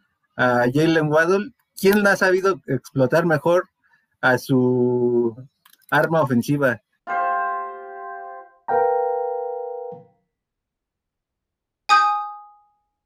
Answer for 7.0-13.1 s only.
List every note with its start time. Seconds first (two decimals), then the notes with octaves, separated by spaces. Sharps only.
7.07 F4 G4 C5
8.68 A#4 B4 F5 G5 A#5
11.89 G#5 D#6 G6